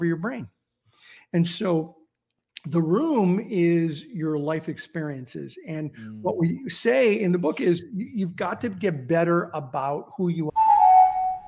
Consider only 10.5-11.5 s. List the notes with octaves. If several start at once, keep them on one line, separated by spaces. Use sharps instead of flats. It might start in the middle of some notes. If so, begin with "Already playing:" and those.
A5
G#5
F#5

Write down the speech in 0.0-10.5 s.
your brain, and so the room is your life experiences. And mm. what we say in the book is you've got to get better about who you